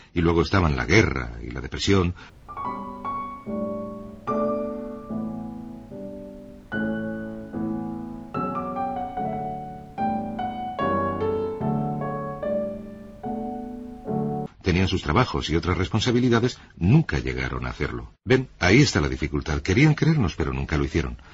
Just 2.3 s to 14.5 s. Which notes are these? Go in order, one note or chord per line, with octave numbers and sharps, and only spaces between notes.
D6
C#6
B2 G3 C#4 B5
C#6
A2 G3 D4
B2 A3 D4 D6
A2 E3 B3
B2 G3 D4
A2 E3 A3 C#4 F#6
A2 E3 B3
E2 B2 F#3 C#4 E6
D6
G5
F#5
D3 F#3 A3 C#4 F#5
E5
F#5
A2 E3 G3 B3 D4 G5
F#5
F#2 E3 G3 B3 C#5
A4
E2 D3 F#3 A3 A4
C#5
A2 G3 D4 D5
B2 A3 D4 F#5
D3 F#3 A3 C#4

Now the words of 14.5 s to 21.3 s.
tenían sus trabajos y otras responsabilidades, nunca llegaron a hacerlo. Ven, ahí está la dificultad. Querían querernos, pero nunca lo hicieron.